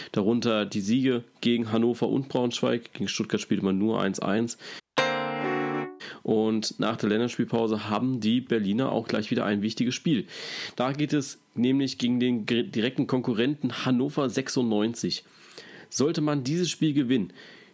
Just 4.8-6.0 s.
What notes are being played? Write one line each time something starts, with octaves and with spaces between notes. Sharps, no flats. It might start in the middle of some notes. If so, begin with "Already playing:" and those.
D3 A#3 C4 C5
D4 F#4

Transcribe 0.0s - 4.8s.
Darunter die Siege gegen Hannover und Braunschweig. Gegen Stuttgart spielte man nur 1-1.